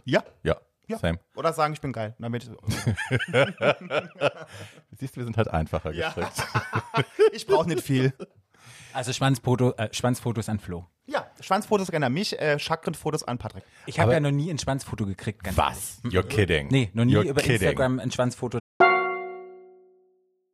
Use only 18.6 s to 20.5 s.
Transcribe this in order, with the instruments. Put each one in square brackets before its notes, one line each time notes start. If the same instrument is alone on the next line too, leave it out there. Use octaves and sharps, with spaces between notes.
[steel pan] F#4 F5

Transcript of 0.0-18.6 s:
Ja. Ja. Ja. Same. Oder sagen, ich bin geil. Damit, Siehst du, wir sind halt einfacher Ja. gestrickt. ich brauche nicht viel. Also Schwanzfoto, äh, Schwanzfotos an Flo. Ja, Schwanzfotos gerne an mich, äh, Chakrenfotos an Patrick. Ich habe ja noch nie ein Schwanzfoto gekriegt. Ganz Was? You're kidding. Nee, noch nie You're über kidding. Instagram ein Schwanzfoto.